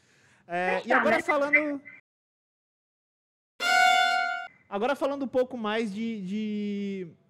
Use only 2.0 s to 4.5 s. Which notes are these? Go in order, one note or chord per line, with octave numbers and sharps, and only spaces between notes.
F5 F#5